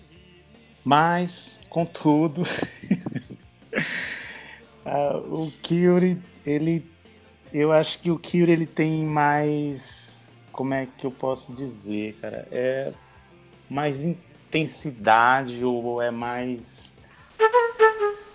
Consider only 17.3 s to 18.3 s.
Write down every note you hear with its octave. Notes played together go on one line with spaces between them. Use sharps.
A4
B4
A#4
A4
G#4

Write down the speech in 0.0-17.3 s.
Mas, contudo, uh, o Kyrie, ele. Eu acho que o Kyrie ele tem mais. Como é que eu posso dizer, cara? É mais intensidade ou é mais